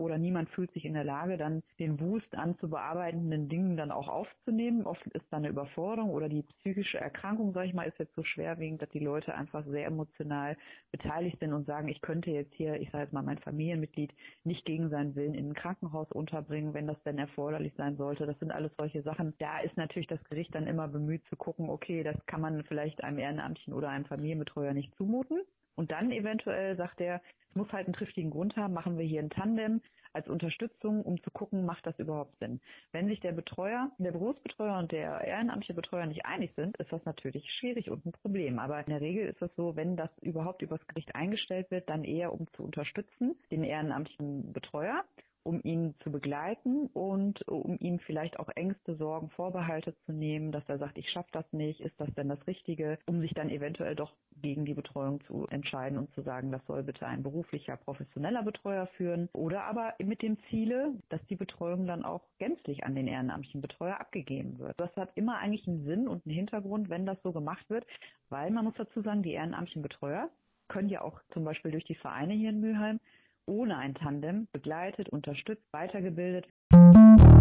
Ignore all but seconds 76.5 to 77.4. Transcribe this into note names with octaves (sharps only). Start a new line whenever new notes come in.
F3
A3
D#1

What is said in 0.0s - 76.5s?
oder niemand fühlt sich in der Lage, dann den Wust an zu bearbeitenden Dingen dann auch aufzunehmen. Oft ist da eine Überforderung oder die psychische Erkrankung, sage ich mal, ist jetzt so schwerwiegend, dass die Leute einfach sehr emotional beteiligt sind und sagen, ich könnte jetzt hier, ich sage jetzt mal, mein Familienmitglied nicht gegen seinen Willen in ein Krankenhaus unterbringen, wenn das denn erforderlich sein sollte. Das sind alles solche Sachen. Da ist natürlich das Gericht dann immer bemüht zu gucken, okay, das kann man vielleicht einem Ehrenamtlichen oder einem Familienbetreuer nicht zumuten. Und dann eventuell sagt er, es muss halt einen triftigen Grund haben, machen wir hier ein Tandem als Unterstützung, um zu gucken, macht das überhaupt Sinn. Wenn sich der Betreuer, der Berufsbetreuer und der ehrenamtliche Betreuer nicht einig sind, ist das natürlich schwierig und ein Problem. Aber in der Regel ist es so, wenn das überhaupt übers Gericht eingestellt wird, dann eher um zu unterstützen, den ehrenamtlichen Betreuer um ihn zu begleiten und um ihm vielleicht auch Ängste, Sorgen, Vorbehalte zu nehmen, dass er sagt, ich schaffe das nicht, ist das denn das Richtige, um sich dann eventuell doch gegen die Betreuung zu entscheiden und zu sagen, das soll bitte ein beruflicher, professioneller Betreuer führen oder aber mit dem Ziele, dass die Betreuung dann auch gänzlich an den ehrenamtlichen Betreuer abgegeben wird. Das hat immer eigentlich einen Sinn und einen Hintergrund, wenn das so gemacht wird, weil man muss dazu sagen, die ehrenamtlichen Betreuer können ja auch zum Beispiel durch die Vereine hier in Mülheim ohne ein Tandem begleitet, unterstützt, weitergebildet